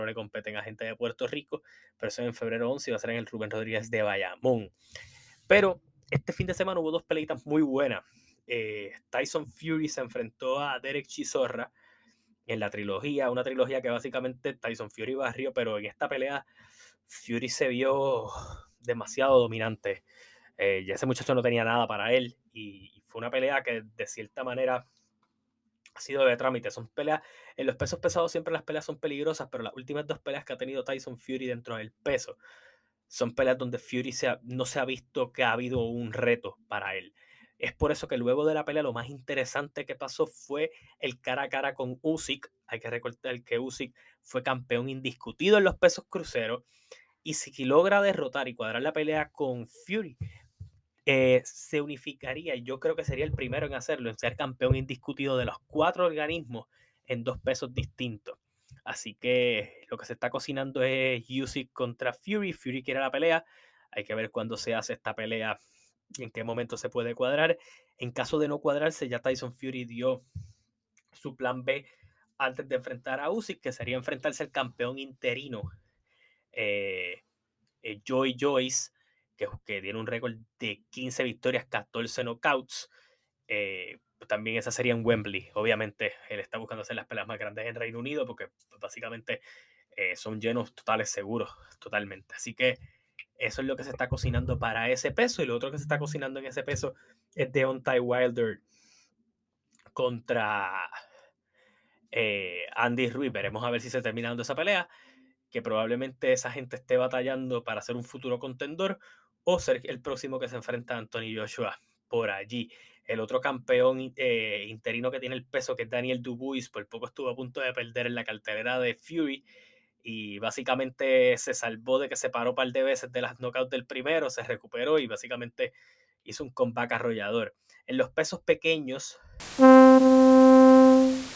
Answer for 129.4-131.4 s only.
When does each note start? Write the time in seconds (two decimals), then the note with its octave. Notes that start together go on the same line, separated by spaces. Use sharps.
129.60 C4
130.00 C4